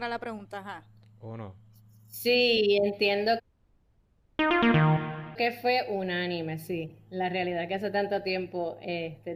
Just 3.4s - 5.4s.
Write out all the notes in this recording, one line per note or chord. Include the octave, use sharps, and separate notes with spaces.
D#4
F4
A#3
D#3